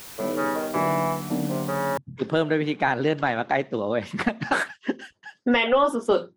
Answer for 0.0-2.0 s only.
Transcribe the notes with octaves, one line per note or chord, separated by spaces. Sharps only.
A2 D#3 G3 B3
C#3
D#3
D3 E3 F#3 A#3 D4 F#4
D3 F#3 A#3 D4
C3
C#3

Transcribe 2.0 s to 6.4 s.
คือเพิ่มด้วยวิธีการเลื่อนไมค์มาใกล้ตัวเว้ย manual สุด